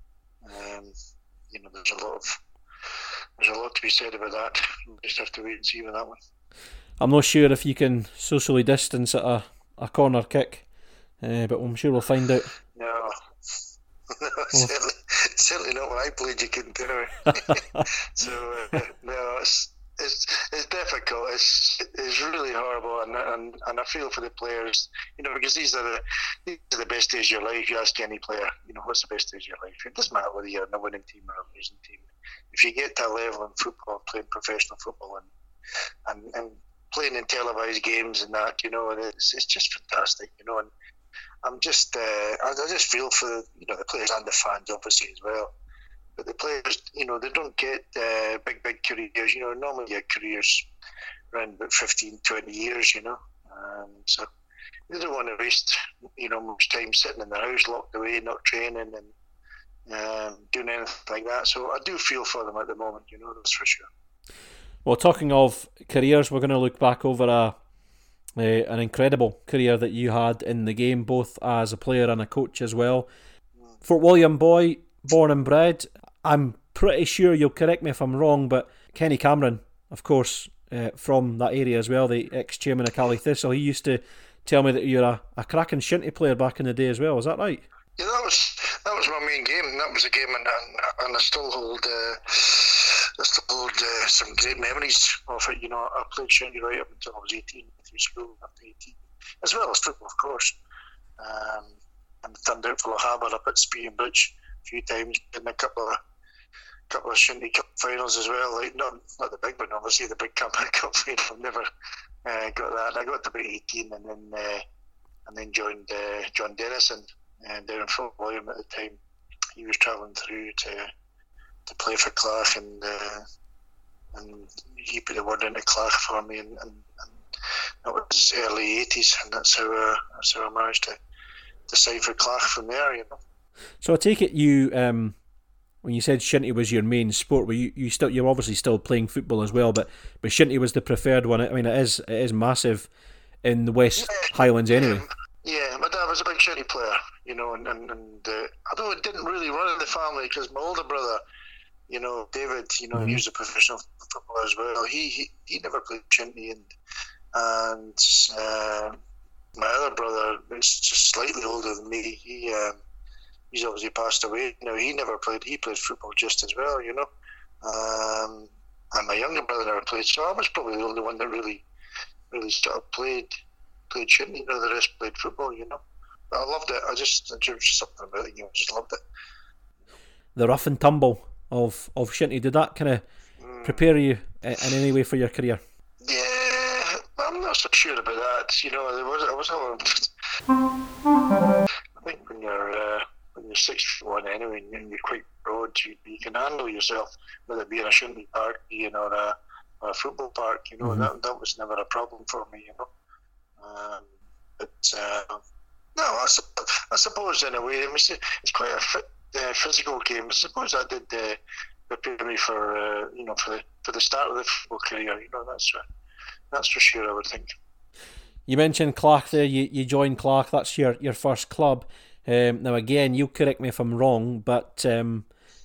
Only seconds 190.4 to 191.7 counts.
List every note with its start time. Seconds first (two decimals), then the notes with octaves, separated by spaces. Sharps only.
190.48 C4
191.05 D4
191.14 C4
191.30 G3
191.39 F3
191.47 G3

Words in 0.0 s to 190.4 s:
um, you know, there's a lot of there's a lot to be said about that. We'll just have to wait and see with that one. I'm not sure if you can socially distance at a, a corner kick, uh, but I'm sure we'll find out. No, no, certainly, certainly not when I played. You couldn't do it. so uh, no, it's it's it's difficult. It's it's really horrible, and, and and I feel for the players. You know, because these are the these are the best days of your life. You ask any player, you know, what's the best days of your life? It doesn't matter whether you're in a winning team or a losing team. If you get to a level in football, playing professional football, and and, and playing in televised games and that, you know, and it's, it's just fantastic, you know. And I'm just, uh, I, just feel for you know the players and the fans obviously as well. But the players, you know, they don't get uh, big, big careers. You know, normally your careers around about 15, 20 years, you know. Um, so they don't want to waste, you know, much time sitting in their house locked away, not training and um, doing anything like that. So I do feel for them at the moment, you know, that's for sure. Well, talking of careers, we're going to look back over a, a, an incredible career that you had in the game, both as a player and a coach as well. Fort William boy, born and bred. I'm pretty sure you'll correct me if I'm wrong, but Kenny Cameron, of course, uh, from that area as well, the ex chairman of Caley Thistle, he used to tell me that you're a, a cracking shinty player back in the day as well. Is that right? Yeah, that was that was my main game. That was a game, and, and, and I still hold. Uh, Still hold uh, some great memories of it. You know, I played shinty right up until I was 18 through school after 18, as well as football, of course. Um, and turned out for Lochaber up at Spean Bridge a few times, in a couple of couple of shinty cup finals as well. Like not not the big one, obviously the big cup cup final. I've never uh, got that. I got to about 18, and then uh, and then joined uh, John Dennison and down in Fort William at the time. He was travelling through to to play for Clach, and uh, and he put the word into Clach for me, and, and, and that was early '80s, and that's how uh, that's how I managed to to sign for Clach from there. You know. So I take it you. Um when you said shinty was your main sport, were you, you still you're obviously still playing football as well, but but shinty was the preferred one. I mean, it is it is massive in the West yeah, Highlands anyway. Yeah, my dad was a big shinty player, you know, and and, and uh, although it didn't really run in the family because my older brother you know, David, you know, mm-hmm. he was a professional footballer as well. He he, he never played shinty, and and uh, my other brother is just slightly older than me. He um, he's obviously passed away. You know, he never played. He played football just as well. You know, um, and my younger brother never played. So I was probably the only one that really really sort of played played shinty. You know, the rest played football. You know, but I loved it. I just there was something about it. You know, I just loved it. The rough and tumble of of Shinty. Did that kind of mm. prepare you in any way for your career? Yeah, I'm not so sure about that. You know, there was I was